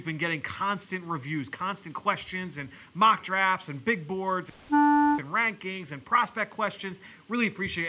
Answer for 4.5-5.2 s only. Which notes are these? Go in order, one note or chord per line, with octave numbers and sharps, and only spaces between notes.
D4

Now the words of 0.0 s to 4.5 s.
been getting constant reviews, constant questions, and mock drafts, and big boards,